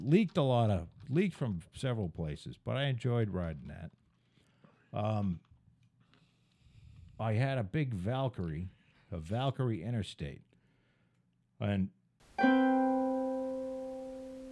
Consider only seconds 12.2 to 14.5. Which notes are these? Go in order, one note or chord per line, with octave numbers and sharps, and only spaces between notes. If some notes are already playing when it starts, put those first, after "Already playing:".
C4 B4 G5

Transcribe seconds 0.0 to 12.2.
leaked a lot of leaked from several places, but I enjoyed riding that. Um, I had a big Valkyrie, a Valkyrie Interstate, and